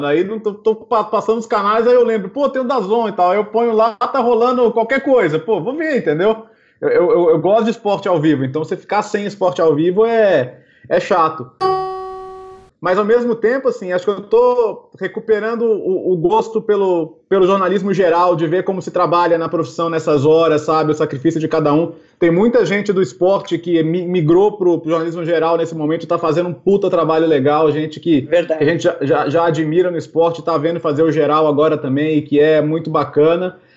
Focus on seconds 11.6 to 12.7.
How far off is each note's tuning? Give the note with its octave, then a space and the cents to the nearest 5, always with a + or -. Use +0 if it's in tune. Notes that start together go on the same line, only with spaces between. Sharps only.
F#4 +35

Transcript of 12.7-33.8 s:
Mas ao mesmo tempo, assim, acho que eu estou recuperando o, o, gosto pelo, pelo jornalismo geral, de ver como se trabalha na profissão nessas horas, sabe? O sacrifício de cada um. Tem muita gente do esporte que migrou para o jornalismo geral nesse momento, está fazendo um puta trabalho legal, gente que, que a gente já, já, já, admira no esporte, está vendo fazer o geral agora também, e que é muito bacana.